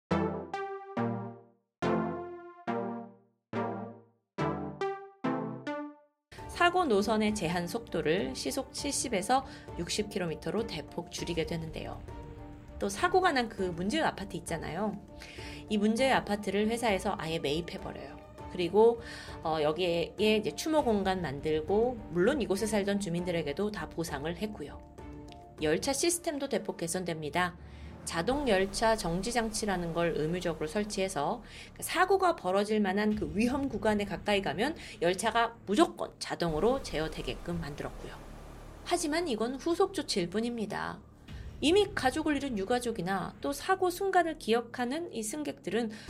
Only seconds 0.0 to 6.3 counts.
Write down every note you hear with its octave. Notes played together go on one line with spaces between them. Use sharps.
F2 E3 G3 A4
G4
A#2 G3 A#3
F2 C3 E3 A3 F4
A#2 G3 A#3
A2 G3 A#3
E2 D3 G3 E4
G4
C3 E3 A3 C4
D4